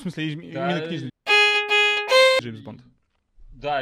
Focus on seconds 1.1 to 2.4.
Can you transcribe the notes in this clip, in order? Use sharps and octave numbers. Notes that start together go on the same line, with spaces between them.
G#4
G#4
C5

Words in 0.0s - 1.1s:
смысле, да, именно книжный